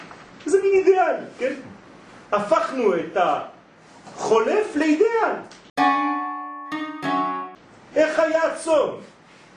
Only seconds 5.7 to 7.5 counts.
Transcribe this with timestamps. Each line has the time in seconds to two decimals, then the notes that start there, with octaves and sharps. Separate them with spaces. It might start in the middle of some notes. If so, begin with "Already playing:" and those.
5.77 C#4 D4 D5 F#5 G#5
6.72 D#4
7.02 F#3 C#4 E5